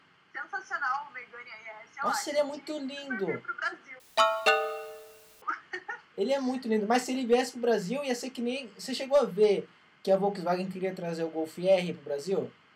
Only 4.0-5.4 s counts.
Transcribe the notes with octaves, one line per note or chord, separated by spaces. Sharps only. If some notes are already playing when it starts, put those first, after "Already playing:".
E5 A5 C#6 E6 F6
A4 D#5 G5 D#6 F#6 F7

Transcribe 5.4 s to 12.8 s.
Ele é muito lindo, mas se ele viesse pro Brasil, ia ser que nem. Você chegou a ver que a Volkswagen queria trazer o Golf R pro Brasil?